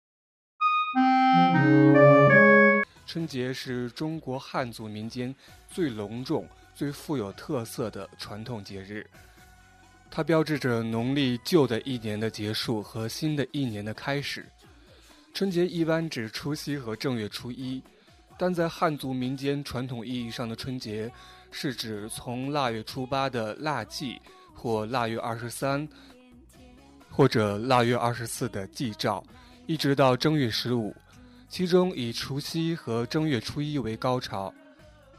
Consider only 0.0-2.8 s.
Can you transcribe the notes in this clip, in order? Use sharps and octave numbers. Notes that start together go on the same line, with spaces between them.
D#6
C4
F3
C#3 D#4
D5
G#3 C#5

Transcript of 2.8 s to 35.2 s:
春节是中国汉族民间最隆重、最富有特色的传统节日，它标志着农历旧的一年的结束和新的一年的开始。春节一般指除夕和正月初一，但在汉族民间传统意义上的春节，是指从腊月初八的腊祭，或腊月二十三，或者腊月二十四的祭灶，一直到正月十五。其中以除夕和正月初一为高潮。